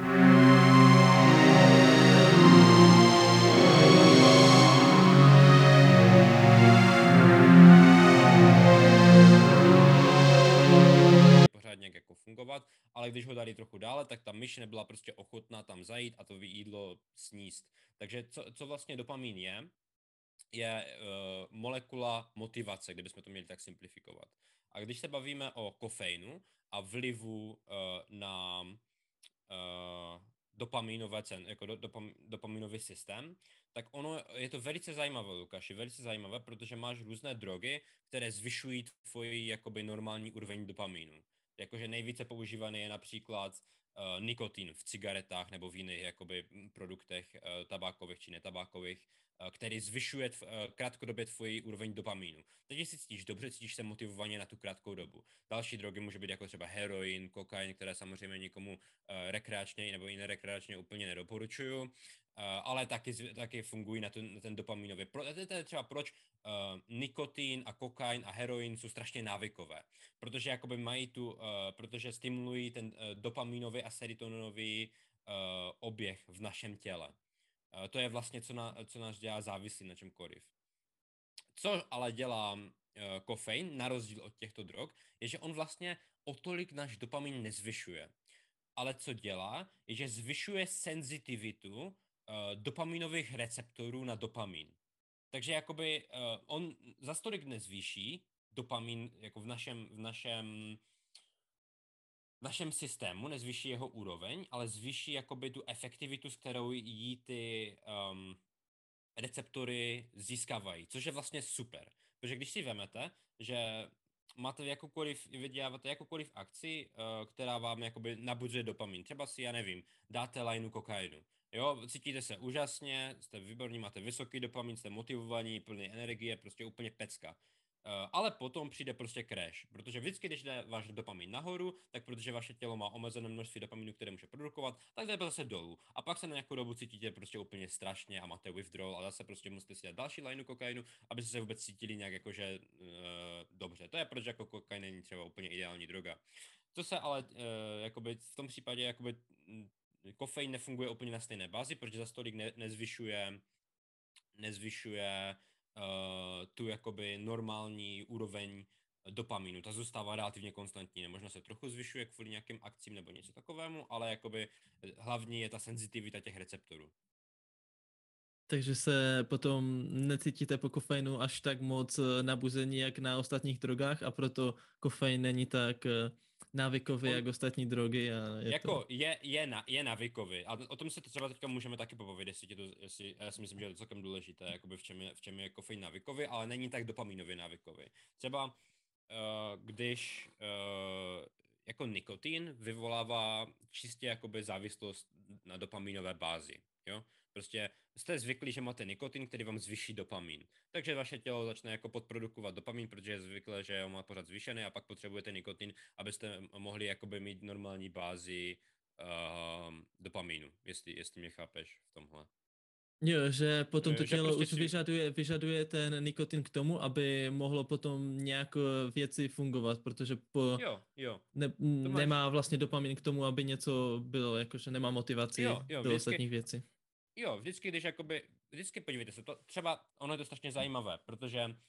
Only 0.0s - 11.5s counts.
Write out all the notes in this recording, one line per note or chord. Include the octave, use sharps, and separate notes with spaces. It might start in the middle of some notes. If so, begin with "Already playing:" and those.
Already playing: C3 F#3
C6
C6
C3 D#3 F#3 A#5
A#2 F3 C6
C6
C3 D#3 F#3 C#6
C6
C#3 F#3
D#5
D#5
A#2 F#3
F5
C3 F3
F#5
D#5
A#2 F3 C#5
C5
C#3 F#3
C5
C#3 F3
G#4